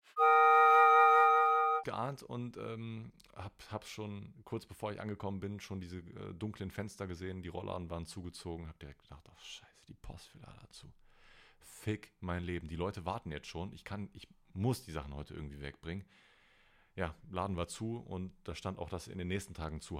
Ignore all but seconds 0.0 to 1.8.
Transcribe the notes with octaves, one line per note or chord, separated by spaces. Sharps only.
A#4 G5 D#6